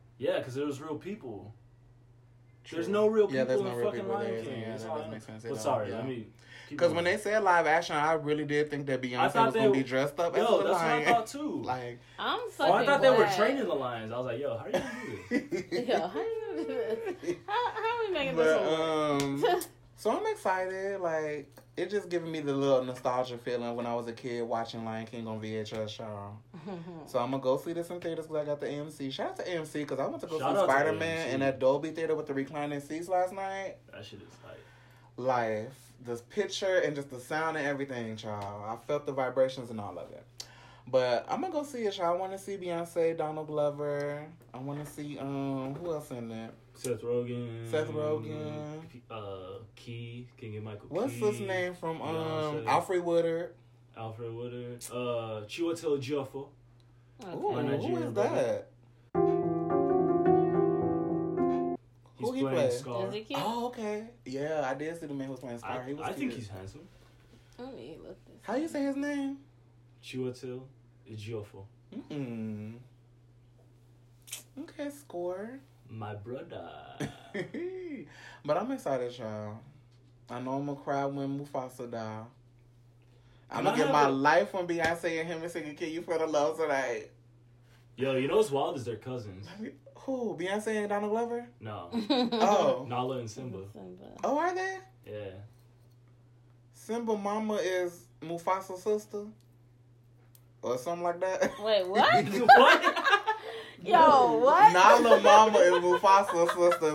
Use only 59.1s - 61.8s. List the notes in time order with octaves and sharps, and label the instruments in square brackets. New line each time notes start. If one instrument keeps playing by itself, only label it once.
[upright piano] E3 F4 G4
E3
C#4 F4 G4
F#4
E3
F4
E3 F#4
E3 F4 G4
E3
E3
C4 F4